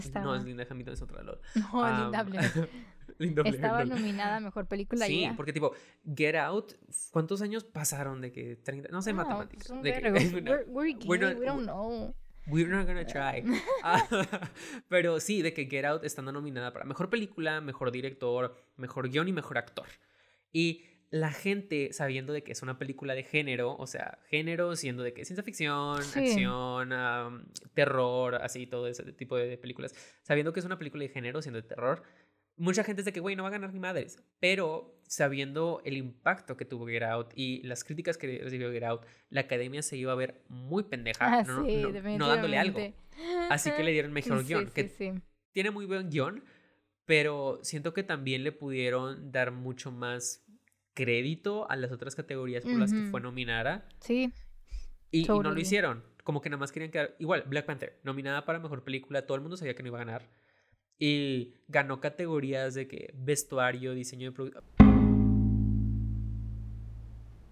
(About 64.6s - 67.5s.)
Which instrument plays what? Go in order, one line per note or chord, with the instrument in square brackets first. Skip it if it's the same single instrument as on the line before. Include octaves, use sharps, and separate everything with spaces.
[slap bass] A1 G#3 C4